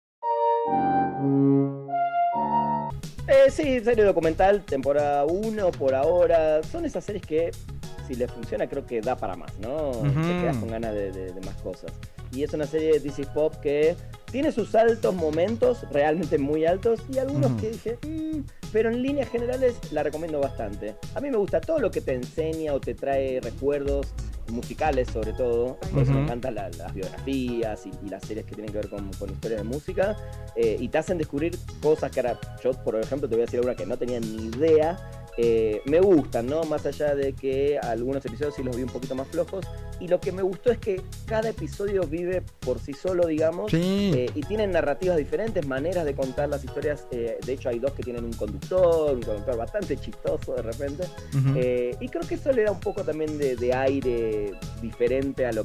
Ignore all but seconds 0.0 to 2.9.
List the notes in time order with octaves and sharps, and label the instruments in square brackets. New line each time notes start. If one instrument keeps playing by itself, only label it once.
[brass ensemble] A#4 D5 A#5
F#1 D#2 D4 F4 G5
C#3
F5
D2 F#4 C#5 E5 A5 A#5